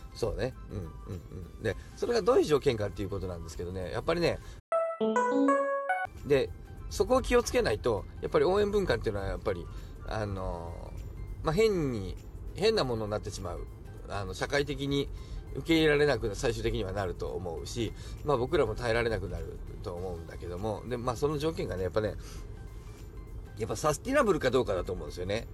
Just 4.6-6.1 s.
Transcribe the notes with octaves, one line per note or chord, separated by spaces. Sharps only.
E5
A3
B4
C#4
C#5
F#5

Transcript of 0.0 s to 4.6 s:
そうね、うん、うん、うん。で、それがどういう条件かっていうことなんですけどね、やっぱりね、